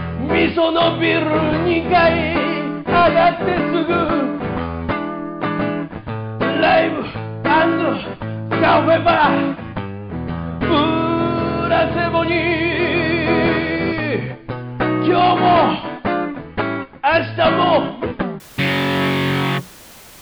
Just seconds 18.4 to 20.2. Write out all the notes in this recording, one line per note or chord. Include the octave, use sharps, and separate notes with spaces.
C#3 F#3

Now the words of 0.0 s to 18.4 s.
味噌のビル2階 上がってすぐライブカフェバープラセボに今日も明日も